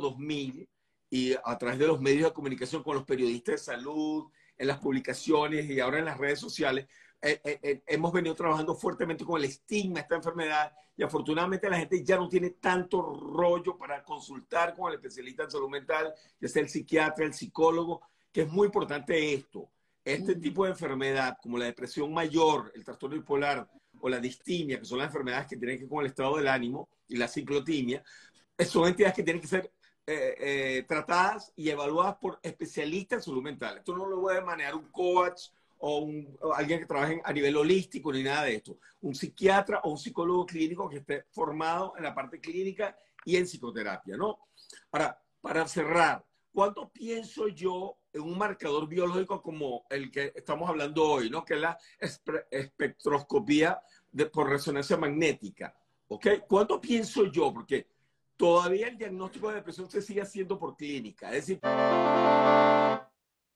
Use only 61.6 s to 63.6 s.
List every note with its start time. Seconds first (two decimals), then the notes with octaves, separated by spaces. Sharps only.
61.63 C3 A3 C4 D5
61.77 D5
61.91 F4
62.04 D4
62.14 F4
62.24 D4
62.45 D4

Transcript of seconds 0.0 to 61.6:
2000 y a través de los medios de comunicación con los periodistas de salud, en las publicaciones y ahora en las redes sociales, eh, eh, eh, hemos venido trabajando fuertemente con el estigma de esta enfermedad y afortunadamente la gente ya no tiene tanto rollo para consultar con el especialista en salud mental, ya sea el psiquiatra, el psicólogo, que es muy importante esto. Este tipo de enfermedad, como la depresión mayor, el trastorno bipolar o la distimia, que son las enfermedades que tienen que ver con el estado del ánimo, y la ciclotimia, son entidades que tienen que ser tratadas y evaluadas por especialistas en salud mental. Esto no lo puede manejar un coach o, un, alguien que trabaje a nivel holístico ni nada de esto. Un psiquiatra o un psicólogo clínico que esté formado en la parte clínica y en psicoterapia, ¿no? Ahora, para cerrar, ¿cuánto pienso yo en un marcador biológico como el que estamos hablando hoy, ¿no? Que es la espectroscopía de, por resonancia magnética, ¿ok? ¿Cuánto pienso yo? Porque todavía el diagnóstico de depresión se sigue haciendo por clínica, es decir,